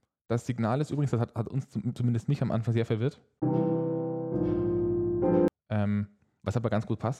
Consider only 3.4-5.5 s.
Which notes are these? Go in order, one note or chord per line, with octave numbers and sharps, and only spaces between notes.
C3 E3 G3
A#1 G#2 F3
G2 F3 G#3 C4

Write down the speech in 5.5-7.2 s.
Ähm, was aber ganz gut passt.